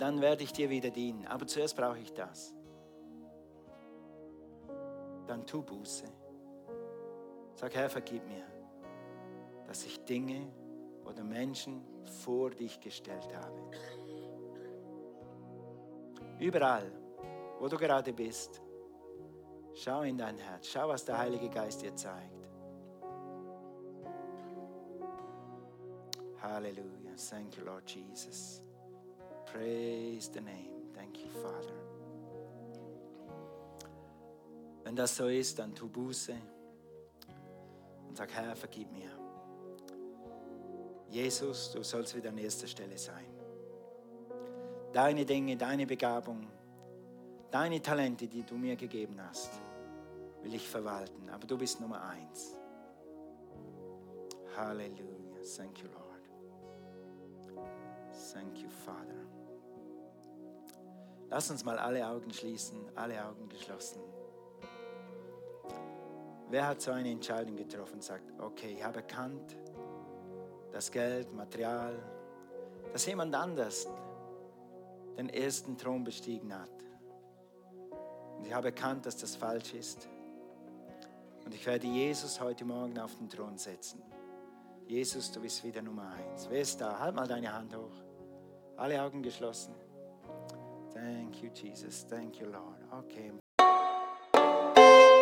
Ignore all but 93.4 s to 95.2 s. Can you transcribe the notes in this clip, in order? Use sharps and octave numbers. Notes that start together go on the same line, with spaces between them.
F#4
F#3 D4
C4 A4 C5 F#5